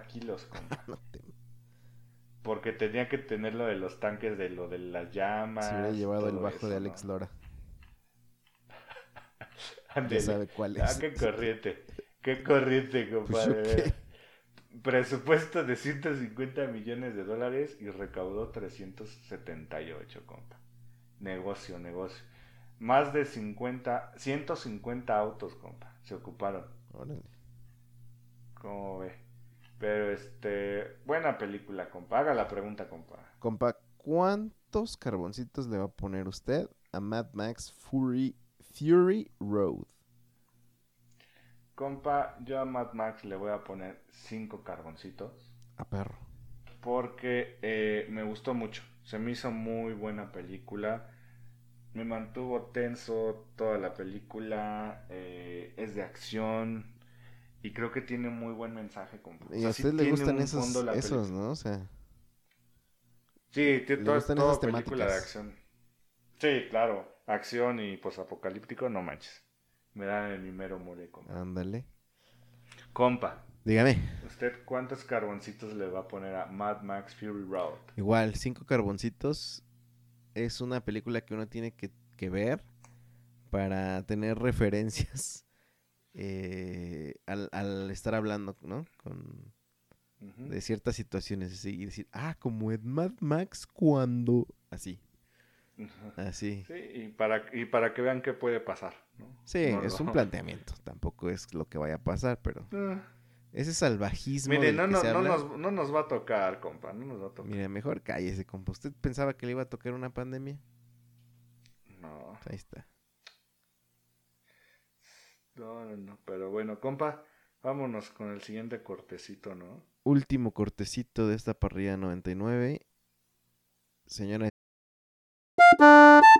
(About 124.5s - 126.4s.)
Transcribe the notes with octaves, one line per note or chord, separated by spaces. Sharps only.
F5
D4
A5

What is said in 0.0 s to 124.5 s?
kilos, compa. No Porque tenía que tener lo de los tanques de lo de las llamas. Se hubiera llevado el bajo eso, de ¿no? Alex Lora. Ándele. sabe cuál Ah, es. qué corriente. Qué corriente, compadre. Pues, ¿yo Presupuesto de 150 millones de dólares y recaudó 378, compa. Negocio, negocio. Más de 50, 150 autos, compa. Se ocuparon. Órale. ¿Cómo ve? Pero este, buena película, compa. Haga la pregunta, compa. Compa, ¿cuántos carboncitos le va a poner usted a Mad Max Fury, Fury Road? Compa, yo a Mad Max le voy a poner 5 carboncitos. A perro. porque eh, me gustó mucho. Se me hizo muy buena película. Me mantuvo tenso toda la película. eh, es de acción. Y creo que tiene muy buen mensaje. O Y sea, a sí usted le tiene gustan esos, esos. ¿no? O sea, Sí, tiene le toda, toda película de acción. Sí, claro. Acción y posapocalíptico, no manches. Me dan el mi mero mole, compa. ándale. Compa, Dígame. ¿usted cuántos carboncitos le va a poner a Mad Max Fury Road? Igual, Cinco Carboncitos es una película que uno tiene que, que ver para tener referencias eh, al, al estar hablando, ¿no? Con, de ciertas situaciones y decir, ah, como en Mad Max cuando... Así. Así. Sí, y para, y para que vean qué puede pasar, ¿no? Sí, No es un planteamiento, tampoco es lo que vaya a pasar, pero Ah, ese salvajismo Mire, del no, que no, se no, habla, nos, no nos va a tocar, compa, no nos va a tocar. mire, mejor cállese, compa. ¿Usted pensaba que le iba a tocar una pandemia? No, Ahí está. no, no, no, pero bueno, compa, vámonos con el siguiente cortecito, ¿no? último cortecito de esta parrilla 99. Señoras